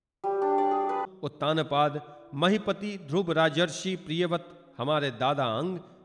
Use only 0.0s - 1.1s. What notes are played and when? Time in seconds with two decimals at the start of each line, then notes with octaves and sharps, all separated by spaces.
0.24 G3
0.42 D4
0.58 D5
0.71 G#4
0.89 B4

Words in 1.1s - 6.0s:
उत्तानपाद, महिपति, ध्रुव, राजर्षि प्रियवत हमारे दादा अंग